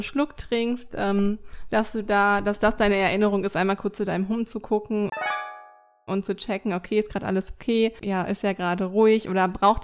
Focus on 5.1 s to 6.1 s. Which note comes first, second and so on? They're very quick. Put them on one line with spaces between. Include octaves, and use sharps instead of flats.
A5 D#5 F#5 G#5 D6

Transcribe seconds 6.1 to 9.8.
und zu checken, okay, ist gerade alles okay, ja, ist ja gerade ruhig oder braucht